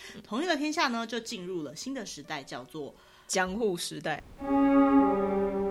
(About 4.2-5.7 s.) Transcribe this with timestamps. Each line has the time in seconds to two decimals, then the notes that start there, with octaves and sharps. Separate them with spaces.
4.42 C#4 G#4
5.03 G3